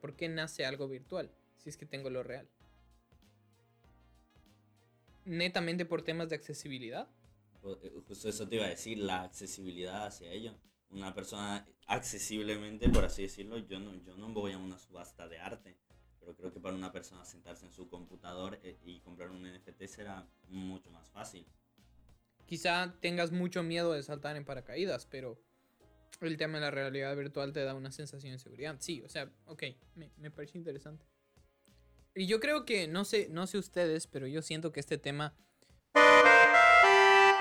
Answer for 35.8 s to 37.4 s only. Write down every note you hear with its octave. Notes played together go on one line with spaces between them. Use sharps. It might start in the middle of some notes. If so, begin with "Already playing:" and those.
D4 B4 D5 D#5 C6
A#4 C5 F5
E5 F5
G4 A5 B5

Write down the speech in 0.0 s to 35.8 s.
¿Por qué nace algo virtual si es que tengo lo real? ¿Netamente por temas de accesibilidad? Eh, justo eso te iba a decir, la accesibilidad hacia ello. Una persona accesiblemente, por así decirlo, yo no, yo no voy a una subasta de arte, pero creo que para una persona sentarse en su computador eh, y comprar un NFT será mucho más fácil. Quizá tengas mucho miedo de saltar en paracaídas, pero el tema de la realidad virtual te da una sensación de seguridad. Sí, o sea, ok, me, me parece interesante. Y yo creo que, no sé, no sé ustedes, pero yo siento que este tema